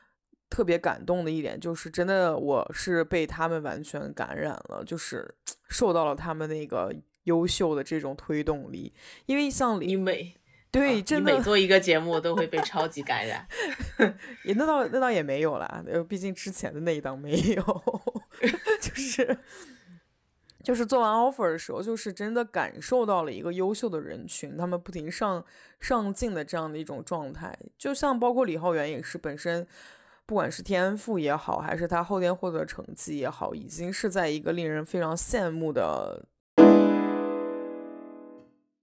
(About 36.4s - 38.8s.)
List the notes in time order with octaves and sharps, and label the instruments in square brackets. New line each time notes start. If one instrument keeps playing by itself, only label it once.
[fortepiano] G#3 B3 D4 E4